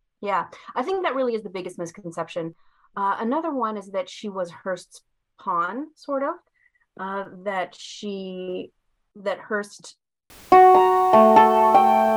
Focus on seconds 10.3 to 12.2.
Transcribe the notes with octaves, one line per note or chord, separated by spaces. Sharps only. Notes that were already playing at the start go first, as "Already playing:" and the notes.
F#4
A#5
A3
A4
G5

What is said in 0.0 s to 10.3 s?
yeah i think that really is the biggest misconception. Uh, another one is that she was hearst's pawn sort of uh, that she that hearst